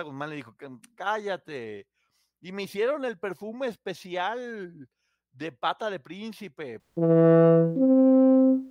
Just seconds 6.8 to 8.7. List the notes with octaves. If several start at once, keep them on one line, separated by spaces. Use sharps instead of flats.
E3
C4